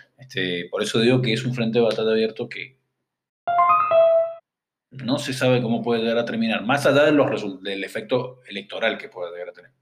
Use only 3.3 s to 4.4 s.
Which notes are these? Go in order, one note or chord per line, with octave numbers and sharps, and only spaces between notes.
F5
C6
D#6
E6
E5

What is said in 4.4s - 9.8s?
no se sabe cómo puede llegar a terminar, más allá de los del efecto electoral que puede llegar a tener.